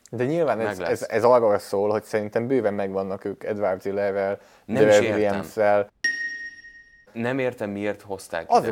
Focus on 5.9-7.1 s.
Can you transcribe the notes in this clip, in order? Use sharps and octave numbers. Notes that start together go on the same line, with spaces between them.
A#6